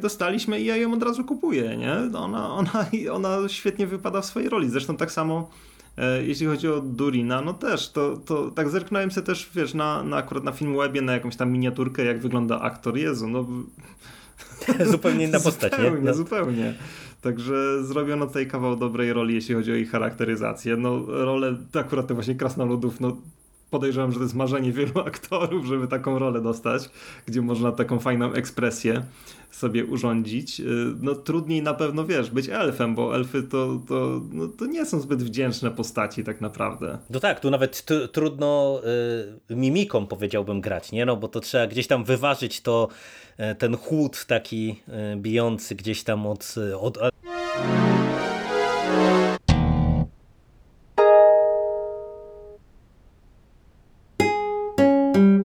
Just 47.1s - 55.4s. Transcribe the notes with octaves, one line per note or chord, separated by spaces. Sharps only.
F4 D#5
C3 F#3 A3 D#4
A#4 F#5 G5
G#4 B4 F5
F#3 D#4 F#4 A4 C5 C#5
E1 D#2
G#4 A#4 D#5 A#5
G#4
C#4
G3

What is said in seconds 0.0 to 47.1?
dostaliśmy i ja ją od razu kupuję, nie? Ona, ona, ona świetnie wypada w swojej roli. Zresztą tak samo jeśli chodzi o Durina, no też, to, to tak zerknąłem sobie też, wiesz, na, na akurat na Filmwebie, na jakąś tam miniaturkę, jak wygląda aktor. Jezu, no... zupełnie inna postać, zupełnie, nie? No. Zupełnie. Także zrobiono tutaj kawał dobrej roli, jeśli chodzi o ich charakteryzację. No, rolę akurat te właśnie krasnoludów, no podejrzewam, że to jest marzenie wielu aktorów, żeby taką rolę dostać, gdzie można taką fajną ekspresję sobie urządzić. Y, no trudniej na pewno, wiesz, być elfem, bo elfy to, to, no, to nie są zbyt wdzięczne postaci tak naprawdę. No tak, tu nawet trudno y, mimiką powiedziałbym grać, nie? No bo to trzeba gdzieś tam wyważyć to, y, ten chłód taki y, bijący gdzieś tam od, od,